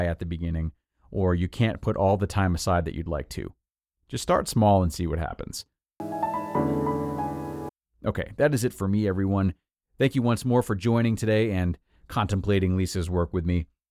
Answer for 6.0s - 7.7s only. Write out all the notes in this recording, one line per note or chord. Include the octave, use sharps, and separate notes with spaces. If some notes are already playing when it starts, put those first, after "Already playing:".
Already playing: G#2 E3 E5 G#5
G#5
A5
B5
E2 D3 A3 C#4 B5
B5
G#5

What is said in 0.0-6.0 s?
at the beginning, or you can't put all the time aside that you'd like to. Just start small and see what happens.